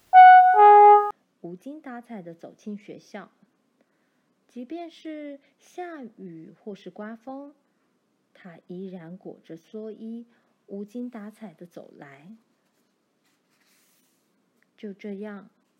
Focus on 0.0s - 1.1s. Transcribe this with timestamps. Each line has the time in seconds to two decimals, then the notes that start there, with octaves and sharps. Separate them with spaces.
0.14 F#5
0.57 G#4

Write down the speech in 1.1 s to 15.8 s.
无精打采的走进学校。即便是下雨或是刮风，他依然裹着蓑衣，无精打采的走来。就这样，